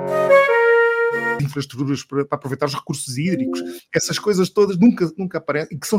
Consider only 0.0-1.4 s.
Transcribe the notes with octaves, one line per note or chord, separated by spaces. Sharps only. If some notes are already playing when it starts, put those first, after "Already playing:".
Already playing: F#2 C#3 F#3
D#5
C#5
A#4
C#2 C#3 A#3 A#4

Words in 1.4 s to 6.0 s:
infraestruturas para, para, aproveitar os recursos hídricos, essas coisas todas nunca, nunca aparecem, e que são